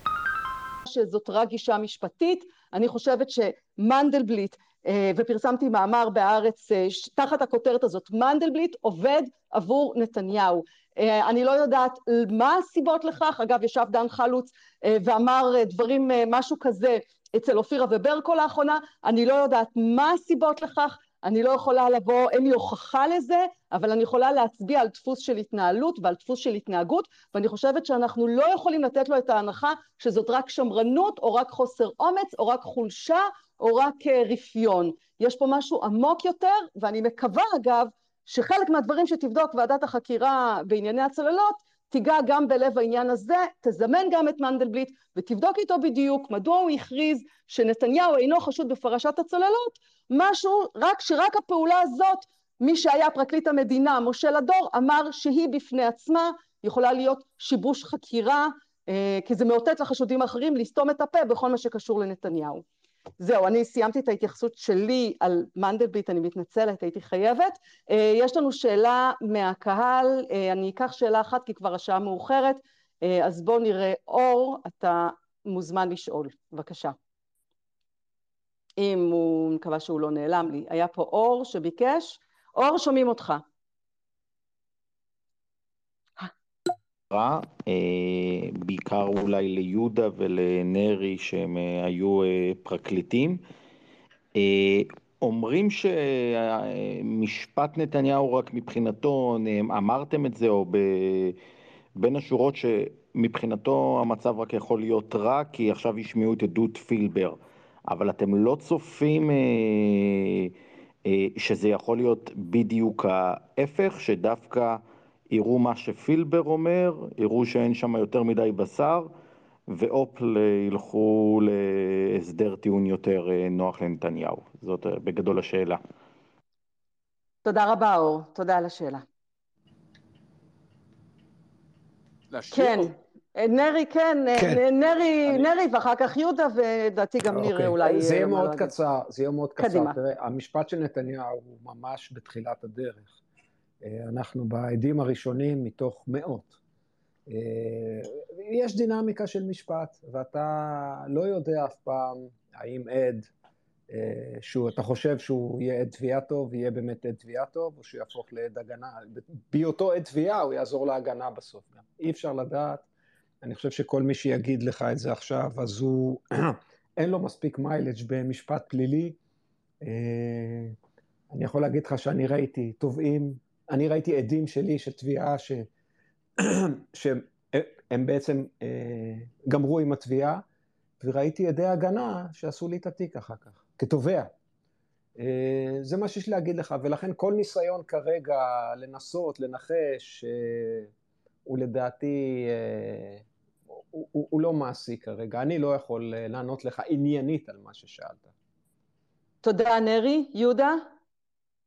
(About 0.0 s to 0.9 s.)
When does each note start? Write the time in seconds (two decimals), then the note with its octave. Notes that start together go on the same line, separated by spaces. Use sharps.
0.06 D#6
0.16 F6
0.26 G6
0.35 E6
0.45 C6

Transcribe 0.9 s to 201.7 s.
שזאת רק גישה משפטית, אני חושבת שמנדלבליט ופרסמתי מאמר בהארץ תחת הכותרת הזאת, מנדלבליט עובד עבור נתניהו. אני לא יודעת מה הסיבות לכך, אגב ישב דן חלוץ ואמר דברים, משהו כזה אצל אופירה וברקו לאחרונה, אני לא יודעת מה הסיבות לכך, אני לא יכולה לבוא, אין לי הוכחה לזה, אבל אני יכולה להצביע על דפוס של התנהלות ועל דפוס של התנהגות, ואני חושבת שאנחנו לא יכולים לתת לו את ההנחה שזאת רק שמרנות, או רק חוסר אומץ, או רק חולשה, או רק רפיון. יש פה משהו עמוק יותר, ואני מקווה אגב, שחלק מהדברים שתבדוק ועדת החקירה בענייני הצוללות, תיגע גם בלב העניין הזה, תזמן גם את מנדלבליט ותבדוק איתו בדיוק מדוע הוא הכריז שנתניהו אינו חשוד בפרשת הצוללות, משהו, רק שרק הפעולה הזאת, מי שהיה פרקליט המדינה, משה לדור, אמר שהיא בפני עצמה יכולה להיות שיבוש חקירה, כי זה מאותת לחשודים האחרים לסתום את הפה בכל מה שקשור לנתניהו. זהו, אני סיימתי את ההתייחסות שלי על מנדלבליט, אני מתנצלת, הייתי חייבת. יש לנו שאלה מהקהל, אני אקח שאלה אחת כי כבר השעה מאוחרת, אז בואו נראה, אור, אתה מוזמן לשאול, בבקשה. אם הוא, מקווה שהוא לא נעלם לי, היה פה אור שביקש, אור שומעים אותך. אה, בעיקר אולי ליהודה ולנרי שהם היו פרקליטים. אומרים שמשפט נתניהו רק מבחינתו, אמרתם את זה או בין השורות שמבחינתו המצב רק יכול להיות רע כי עכשיו ישמעו את עדות פילבר, אבל אתם לא צופים שזה יכול להיות בדיוק ההפך, שדווקא יראו מה שפילבר אומר, יראו שאין שם יותר מדי בשר, ואופ ילכו להסדר טיעון יותר נוח לנתניהו. זאת בגדול השאלה. תודה רבה אור, תודה על השאלה. כן, נרי, כן, נרי, נרי ואחר כך יהודה ודעתי גם ניר אולי. זה יהיה מאוד קצר, זה יהיה מאוד קצר. תראה, המשפט של נתניהו הוא ממש בתחילת הדרך. אנחנו בעדים הראשונים מתוך מאות. יש דינמיקה של משפט, ואתה לא יודע אף פעם האם עד, שאתה חושב שהוא יהיה עד תביעה טוב, יהיה באמת עד תביעה טוב, או שהוא יהפוך לעד הגנה. בהיותו עד תביעה, הוא יעזור להגנה בסוף גם. אי אפשר לדעת. אני חושב שכל מי שיגיד לך את זה עכשיו, אז הוא, אין לו מספיק מיילג' במשפט פלילי. אני יכול להגיד לך שאני ראיתי תובעים, אני ראיתי עדים שלי של תביעה ש... שהם בעצם גמרו עם התביעה, וראיתי עדי הגנה שעשו לי את התיק אחר כך, כתובע. זה מה שיש להגיד לך, ולכן כל ניסיון כרגע לנסות, לנחש, הוא לדעתי, הוא, הוא, הוא לא מעשי כרגע. אני לא יכול לענות לך עניינית על מה ששאלת. תודה, נרי. יהודה?